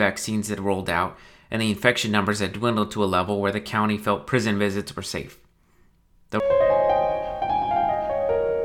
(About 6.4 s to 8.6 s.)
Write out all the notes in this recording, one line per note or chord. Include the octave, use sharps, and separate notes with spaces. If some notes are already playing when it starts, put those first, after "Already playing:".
Already playing: C#5
C5
D#5
G#5
G5
G5
G#5
G#5
F5
G5
D#5
C#5
A#4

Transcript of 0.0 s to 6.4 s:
vaccines had rolled out, and the infection numbers had dwindled to a level where the county felt prison visits were safe. The